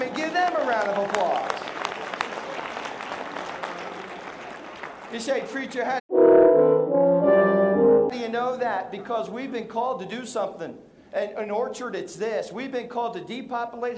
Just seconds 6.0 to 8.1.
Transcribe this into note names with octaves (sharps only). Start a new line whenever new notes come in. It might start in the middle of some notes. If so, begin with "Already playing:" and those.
C4 D#4 E4 F#4 A#4 B4
D#3 C4 D4 A4 B4
F3 C#4
F#2 F3 G3 F4 D5
D#2 G#3 C4 D4 G#4 A#4